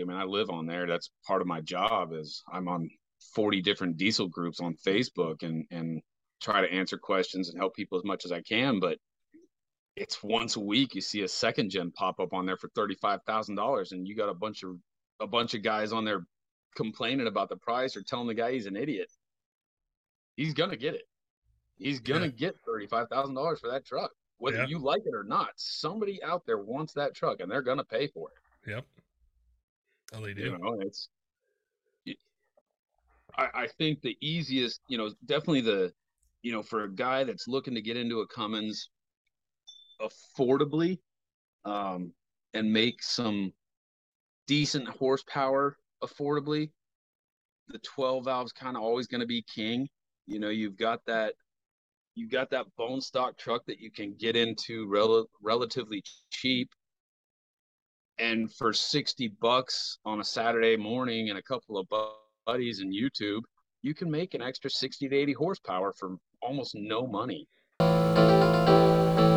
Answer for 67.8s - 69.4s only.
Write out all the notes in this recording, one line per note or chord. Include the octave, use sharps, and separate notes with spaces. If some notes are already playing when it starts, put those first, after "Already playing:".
Already playing: A2 E3 A3 F4
A2 E3 A3 F4
G4
F4
F4
A1 A2 E3 A3 G4
A2 E3 A3